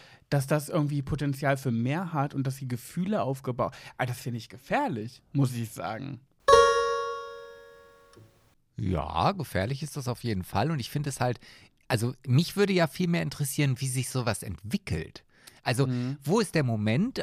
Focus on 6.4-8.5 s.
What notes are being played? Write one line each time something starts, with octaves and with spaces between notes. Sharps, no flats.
A#4 C#5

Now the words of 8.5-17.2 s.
Ja, gefährlich ist das auf jeden Fall. Und ich finde es halt, also mich würde ja viel mehr interessieren, wie sich sowas entwickelt. Also, wo ist der Moment?